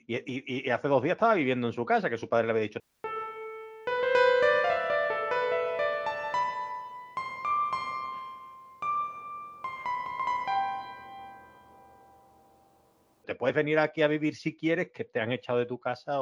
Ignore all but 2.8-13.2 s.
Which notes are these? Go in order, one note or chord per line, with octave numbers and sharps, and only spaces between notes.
A4
B4
C5
B4
D5
F5
E5
D5
A4
B4
E5
D5
A5
B5
C6
D6
C6
D6
C6
B5
C6
C6
B5
G5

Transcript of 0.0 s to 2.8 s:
Y, hace dos días estaba viviendo en su casa, que su padre le había dicho: